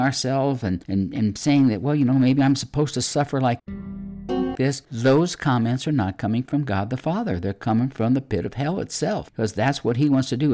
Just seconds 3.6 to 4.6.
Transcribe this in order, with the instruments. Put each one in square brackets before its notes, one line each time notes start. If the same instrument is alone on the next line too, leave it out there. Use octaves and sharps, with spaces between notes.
[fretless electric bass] E1 E2 G3
[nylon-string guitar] C4 F#4